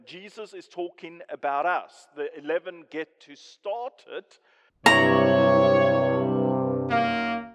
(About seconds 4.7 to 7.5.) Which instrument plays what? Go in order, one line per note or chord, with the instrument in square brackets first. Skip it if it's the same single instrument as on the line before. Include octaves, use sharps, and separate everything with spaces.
[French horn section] G2 C3 [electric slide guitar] F#3 E4 [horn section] C#5 [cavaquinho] A#5
[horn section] F#2 D#3 A#3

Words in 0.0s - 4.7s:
Jesus is talking about us. The 11 get to start it,